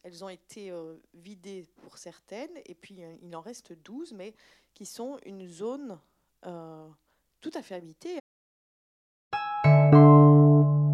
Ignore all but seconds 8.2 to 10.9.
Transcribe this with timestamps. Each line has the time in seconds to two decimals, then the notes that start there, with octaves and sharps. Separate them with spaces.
9.33 G#5 E6
9.64 D3 E5 C#7
9.92 D3 E5 C6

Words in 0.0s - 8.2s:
Elles ont été vidées pour certaines, et puis il en reste 12, mais qui sont une zone tout à fait habitée.